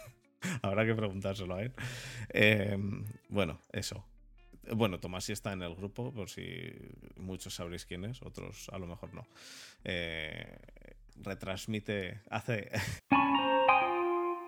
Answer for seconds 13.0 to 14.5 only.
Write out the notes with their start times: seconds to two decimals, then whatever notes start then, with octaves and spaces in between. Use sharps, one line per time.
13.12 C#4 G#5 A5 B5 C#6
13.35 C5 A#5
13.68 G5 G#5 C6 D#6
13.82 F4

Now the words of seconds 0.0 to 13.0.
Habrá que preguntárselo a él. Eh, bueno, eso. Bueno, Tomás sí está en el grupo, por si muchos sabréis quién es, otros a lo mejor no. Eh, retransmite, hace